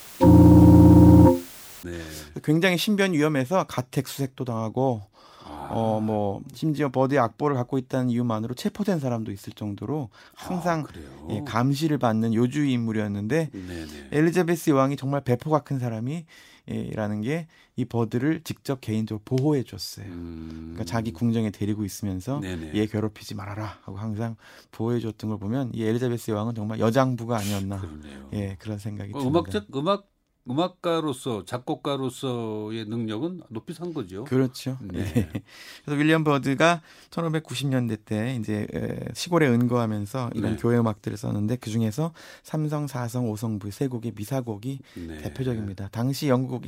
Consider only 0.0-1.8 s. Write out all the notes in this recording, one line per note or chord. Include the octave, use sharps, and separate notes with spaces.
F2 A#2 F3 D4 D#4